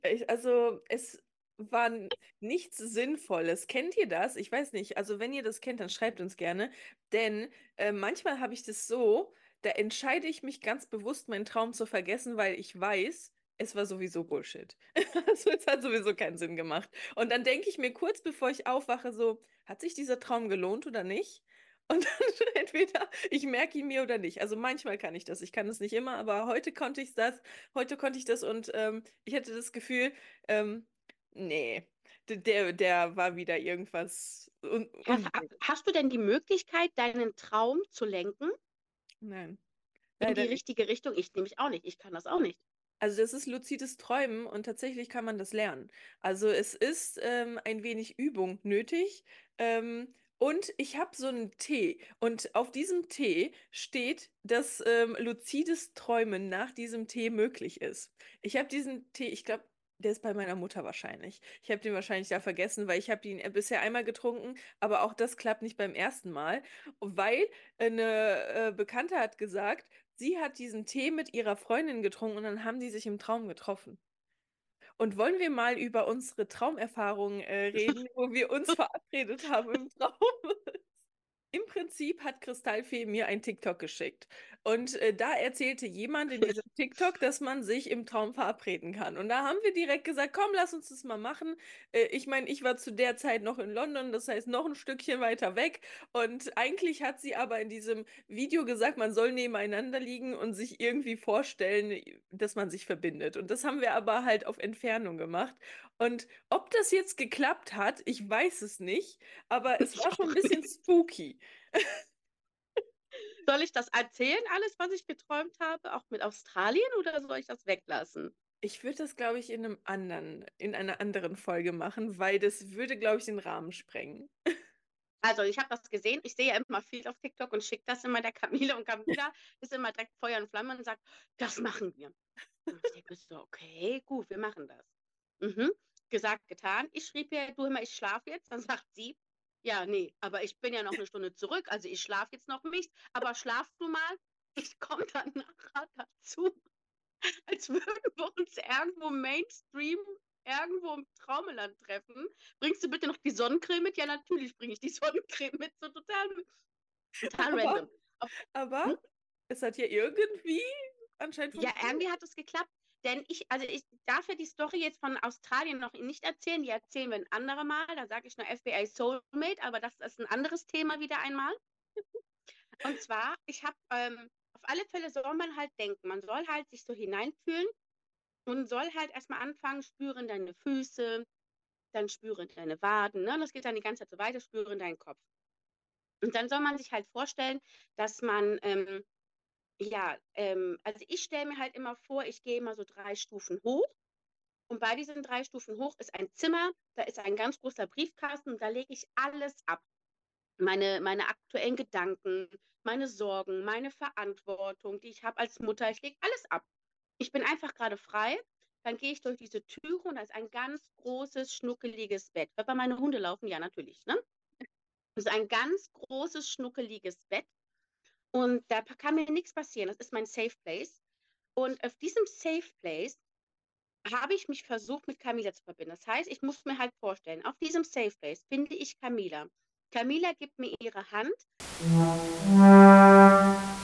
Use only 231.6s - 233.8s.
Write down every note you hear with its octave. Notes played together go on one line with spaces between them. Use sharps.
E3
G3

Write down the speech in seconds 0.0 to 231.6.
Ich, also es war nichts Sinnvolles. Kennt ihr das? Ich weiß nicht. Also wenn ihr das kennt, dann schreibt uns gerne. Denn äh, manchmal habe ich das so, da entscheide ich mich ganz bewusst, meinen Traum zu vergessen, weil ich weiß, es war sowieso Bullshit. Also es hat sowieso keinen Sinn gemacht. Und dann denke ich mir kurz bevor ich aufwache, so, hat sich dieser Traum gelohnt oder nicht? Und dann entweder ich merke ihn mir oder nicht. Also manchmal kann ich das. Ich kann es nicht immer, aber heute konnte ich das. Heute konnte ich das und ähm, ich hatte das Gefühl, ähm, nee, der, der war wieder irgendwas un Hast, hast du denn die Möglichkeit, deinen Traum zu lenken Nein, in die leider richtige Richtung? Ich nämlich auch nicht. Ich kann das auch nicht. Also das ist luzides Träumen und tatsächlich kann man das lernen. Also es ist ähm, ein wenig Übung nötig. Ähm, und ich habe so einen Tee und auf diesem Tee steht, dass ähm, luzides Träumen nach diesem Tee möglich ist. Ich habe diesen Tee, ich glaube, der ist bei meiner Mutter wahrscheinlich. Ich habe den wahrscheinlich da vergessen, weil ich habe ihn äh, bisher einmal getrunken, aber auch das klappt nicht beim ersten Mal, weil eine äh, Bekannte hat gesagt, Sie hat diesen Tee mit ihrer Freundin getrunken und dann haben die sich im Traum getroffen. Und wollen wir mal über unsere Traumerfahrungen äh, reden, wo wir uns verabredet haben im Traum? im Prinzip hat Kristallfee mir ein TikTok geschickt. Und äh, da erzählte jemand in diesem TikTok, dass man sich im Traum verabreden kann. Und da haben wir direkt gesagt, komm, lass uns das mal machen. Äh, ich meine, ich war zu der Zeit noch in London, das heißt noch ein Stückchen weiter weg. Und eigentlich hat sie aber in diesem Video gesagt, man soll nebeneinander liegen und sich irgendwie vorstellen, dass man sich verbindet. Und das haben wir aber halt auf Entfernung gemacht. Und ob das jetzt geklappt hat, ich weiß es nicht, aber es war schon ein bisschen spooky. Soll ich das erzählen, alles, was ich geträumt habe, auch mit Australien, oder soll ich das weglassen? Ich würde das, glaube ich, in einem anderen, in einer anderen Folge machen, weil das würde, glaube ich, den Rahmen sprengen. Also ich habe das gesehen, ich sehe ja immer viel auf TikTok und schicke das immer der Camille und Camilla ist immer direkt Feuer und Flamme und sagt, das machen wir. Und ich denke so, okay, gut, wir machen das. Mhm. Gesagt, getan. Ich schrieb ihr, du immer, ich schlafe jetzt. Dann sagt sie, ja, nee, aber ich bin ja noch eine Stunde zurück, also ich schlafe jetzt noch nicht, aber schlaf du mal, ich komme dann nachher dazu, als würden wir uns irgendwo Mainstream, irgendwo im Traumeland treffen. Bringst du bitte noch die Sonnencreme mit? Ja, natürlich bringe ich die Sonnencreme mit, so total, total aber, random. Aber hm? es hat ja irgendwie anscheinend. Ja, irgendwie hat es geklappt. Denn ich, also ich darf ja die Story jetzt von Australien noch nicht erzählen, die erzählen wir ein anderes Mal. Da sage ich nur FBI Soulmate, aber das ist ein anderes Thema wieder einmal. Und zwar, ich habe, ähm, auf alle Fälle soll man halt denken, man soll halt sich so hineinfühlen und soll halt erstmal anfangen, spüren deine Füße, dann spüren deine Waden, ne? Das geht dann die ganze Zeit so weiter, spüren deinen Kopf. Und dann soll man sich halt vorstellen, dass man ähm, ja, ähm, also ich stelle mir halt immer vor, ich gehe immer so drei Stufen hoch. Und bei diesen drei Stufen hoch ist ein Zimmer, da ist ein ganz großer Briefkasten und da lege ich alles ab. Meine, meine aktuellen Gedanken, meine Sorgen, meine Verantwortung, die ich habe als Mutter, ich lege alles ab. Ich bin einfach gerade frei. Dann gehe ich durch diese Türe und da ist ein ganz großes, schnuckeliges Bett. Hört man meine Hunde laufen? Ja, natürlich. Ne? Das ist ein ganz großes, schnuckeliges Bett. Und da kann mir nichts passieren. Das ist mein Safe Place. Und auf diesem Safe Place habe ich mich versucht, mit Camila zu verbinden. Das heißt, ich muss mir halt vorstellen, auf diesem Safe Place finde ich Camila. Camila gibt mir ihre Hand